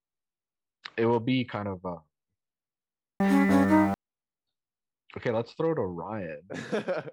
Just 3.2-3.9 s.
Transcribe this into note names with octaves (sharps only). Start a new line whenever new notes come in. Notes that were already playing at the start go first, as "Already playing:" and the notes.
Already playing: G3
C#4
G2 C#4
D#4